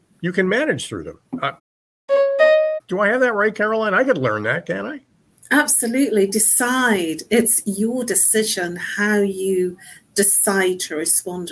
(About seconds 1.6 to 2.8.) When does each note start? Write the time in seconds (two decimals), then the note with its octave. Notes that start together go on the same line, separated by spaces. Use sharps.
2.09 C#5
2.39 D#5